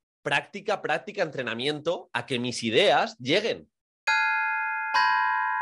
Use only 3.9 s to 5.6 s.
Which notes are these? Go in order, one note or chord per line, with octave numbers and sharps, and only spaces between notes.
A5 F6 F#6 G#6 C7 D#7
A5 B5 C6 G6 G#6 A#6